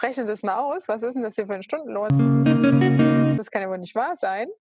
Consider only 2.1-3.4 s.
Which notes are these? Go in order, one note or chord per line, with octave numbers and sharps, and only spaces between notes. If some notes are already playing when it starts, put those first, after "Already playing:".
Already playing: C#3
A#3
A#3 D#4
C#4
C#3
F#4
A#3 D#4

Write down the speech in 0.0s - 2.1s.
rechne das mal aus, was ist denn das hier für ein Stundenlohn?